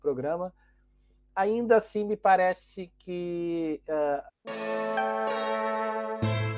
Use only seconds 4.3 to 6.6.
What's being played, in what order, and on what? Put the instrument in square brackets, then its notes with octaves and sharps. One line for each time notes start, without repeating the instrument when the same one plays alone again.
[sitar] E2 C#5 [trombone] A3
[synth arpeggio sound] G5
[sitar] A#4 C#5
[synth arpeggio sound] A2 [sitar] E4 C5